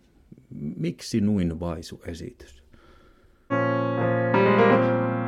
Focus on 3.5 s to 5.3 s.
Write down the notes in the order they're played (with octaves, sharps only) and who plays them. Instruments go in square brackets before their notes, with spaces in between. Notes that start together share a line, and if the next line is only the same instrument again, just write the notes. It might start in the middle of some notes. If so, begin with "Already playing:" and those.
Already playing: [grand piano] A#2 F3 C#4
A#2 F3
G3
G#3
A#3
A#2 F3 C4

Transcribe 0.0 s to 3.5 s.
miksi nuin vaisu esitys?